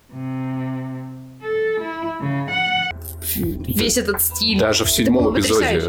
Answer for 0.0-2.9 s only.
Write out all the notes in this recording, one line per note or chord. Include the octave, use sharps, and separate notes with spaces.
C3
A4
E4
C#3
F#5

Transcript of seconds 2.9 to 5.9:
весь этот стиль. Даже в седьмом эпизоде, потрясающе.